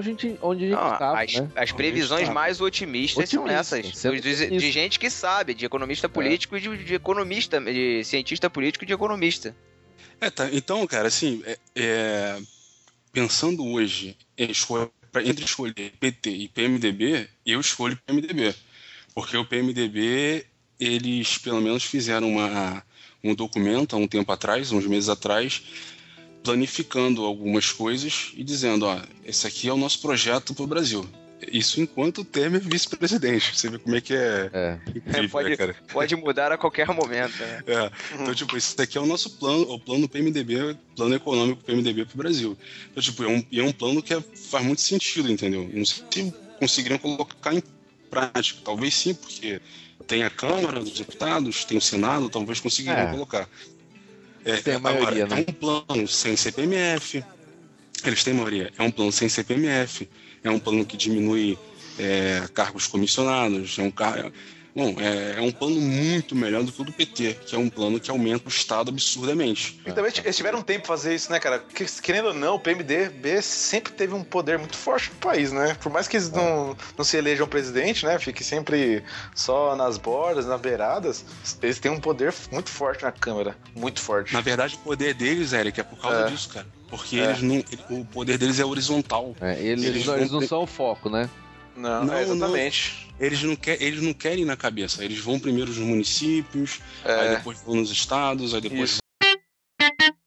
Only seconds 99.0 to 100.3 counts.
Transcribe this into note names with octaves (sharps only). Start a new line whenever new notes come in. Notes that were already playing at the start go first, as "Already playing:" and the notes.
G4
D4
D#4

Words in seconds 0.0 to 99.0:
onde a gente, onde a gente Não, tava, as, né? as previsões mais otimistas, são Otimistas, essas. De, de otimista. gente que sabe, de economista político e de, de economista, de cientista político e de economista. É, tá. Então, cara, assim, é- é, pensando hoje em escolher- pra- entre escolher PT e PMDB, eu escolho PMDB. Porque o PMDB, eles pelo menos fizeram uma, um documento há um tempo atrás, uns meses atrás, planificando algumas coisas e dizendo, ó, esse aqui é o nosso projeto para o Brasil. Isso enquanto o Temer é vice-presidente. Você vê como é que é, É. incrível, pode, né, cara? pode mudar a qualquer momento. né? É. Então, tipo, esse daqui é o nosso plano, o plano PMDB, plano econômico PMDB pro Brasil. Então, tipo, é um, e é um plano que é- faz muito sentido, entendeu? Não sei se conseguiriam colocar em prática. Talvez sim, porque tem a Câmara dos Deputados, tem o Senado, talvez conseguiriam É. colocar. É, Tem a agora, maioria, né? É um plano sem CPMF. Eles têm maioria. É um plano sem CPMF. É um plano que diminui é, cargos comissionados. É um, car... Bom, é, é um plano muito melhor do que o do PT, que é um plano que aumenta o Estado absurdamente. E também eles tiveram tempo pra fazer isso, né, cara? Que, querendo ou não, o PMDB sempre teve um poder muito forte no país, né? Por mais que eles não, não se elejam presidente, né? Fique sempre só nas bordas, nas beiradas, eles têm um poder muito forte na Câmara. Muito forte. Na verdade, o poder deles, Eric, é por causa É. disso, cara. Porque É. eles não, ele- o poder deles é horizontal. É, eles, Eles não, eles não são o foco, né? Não, Não, é, exatamente. Eles não, quer, eles não querem ir na cabeça. Eles vão primeiro nos municípios, É. aí depois vão nos estados, aí depois Isso.